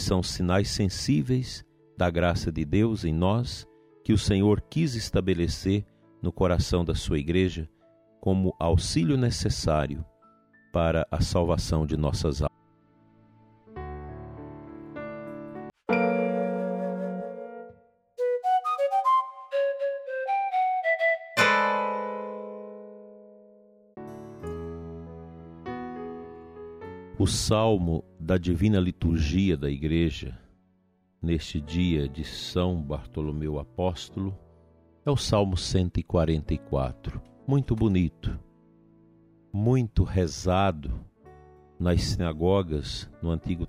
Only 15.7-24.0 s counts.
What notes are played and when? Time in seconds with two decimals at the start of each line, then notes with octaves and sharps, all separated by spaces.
15.89 F#3 A#3 A4 B4 C#5 F5 D7
18.18 B4
18.43 F#5
18.64 D#6
18.78 C#5
18.91 G5
19.04 C6
19.52 C#5
19.79 C#5
20.05 C5
20.26 G5
20.51 F#5
20.83 E5
20.98 E5
21.37 G#3 A4 B4 C5 D5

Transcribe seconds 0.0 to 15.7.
são sinais sensíveis da graça de Deus em nós, que o Senhor quis estabelecer no coração da sua igreja como auxílio necessário para a salvação de nossas almas.